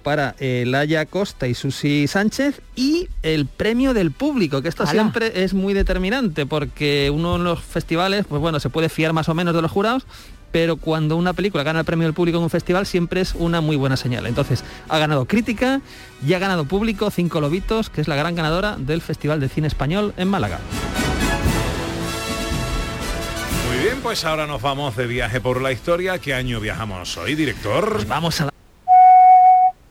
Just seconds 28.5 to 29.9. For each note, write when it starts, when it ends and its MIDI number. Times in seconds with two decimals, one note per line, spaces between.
28.88 29.67 78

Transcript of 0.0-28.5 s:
para eh, Laia Costa y Susi Sánchez y el premio del público, que esto ¡Hala! siempre es muy determinante porque uno en los festivales, pues bueno, se puede fiar más o menos de los jurados, pero cuando una película gana el premio del público en un festival siempre es una muy buena señal. Entonces, ha ganado crítica y ha ganado público Cinco Lobitos, que es la gran ganadora del Festival de Cine Español en Málaga. Pues ahora nos vamos de viaje por la historia. ¿Qué año viajamos hoy, director? Pues vamos al